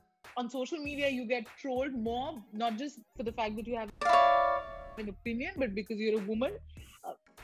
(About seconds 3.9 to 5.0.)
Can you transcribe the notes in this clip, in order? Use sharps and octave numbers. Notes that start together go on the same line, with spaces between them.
E4 C#5 D5 F5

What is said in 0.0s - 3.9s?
on social media you get trolled more not just for the fact that you have